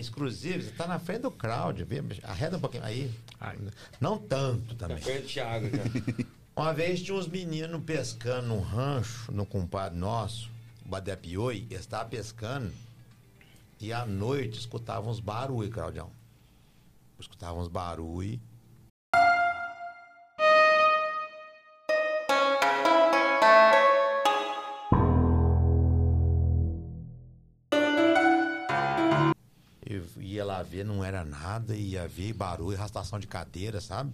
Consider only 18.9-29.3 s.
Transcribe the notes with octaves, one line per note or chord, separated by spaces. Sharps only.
F5
D#5
D#5
C#4
C#3
E4
C#4
A3
C#5
G#4
E1 E2
D4
E4
F#5
C#2
E4
D2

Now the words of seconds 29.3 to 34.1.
eu ia lá ver, não era nada, ia ver barulho, arrastação de cadeira, sabe?